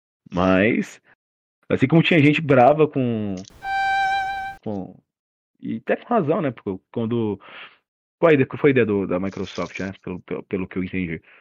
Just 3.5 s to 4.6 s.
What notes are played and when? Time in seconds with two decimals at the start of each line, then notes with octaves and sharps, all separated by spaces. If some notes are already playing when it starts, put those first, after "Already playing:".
3.65 G5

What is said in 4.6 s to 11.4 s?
com... E até com razão, né? Porque quando. Qual a ideia, qual foi a ideia do- da Microsoft, né? Pelo, pelo, pelo que eu entendi.